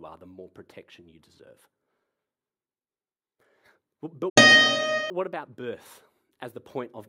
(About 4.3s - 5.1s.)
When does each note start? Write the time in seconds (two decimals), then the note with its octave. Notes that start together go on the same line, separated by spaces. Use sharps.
4.37 D#5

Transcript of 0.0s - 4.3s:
are, the more protection you deserve. But